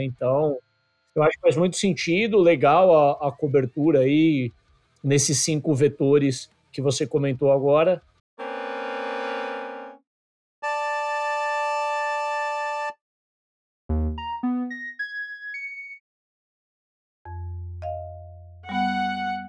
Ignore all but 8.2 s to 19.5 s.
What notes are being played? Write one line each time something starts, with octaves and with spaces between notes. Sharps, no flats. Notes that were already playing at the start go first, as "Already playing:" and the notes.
A#3 C4 C#4 B4 D5
D5 A5
D#2
A#5
B3
A#6
G#6
C#7
F2
D#5 F5
G3 B3 F#5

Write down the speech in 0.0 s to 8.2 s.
Então, eu acho que faz muito sentido, legal a, a cobertura aí nesses cinco vetores que você comentou agora.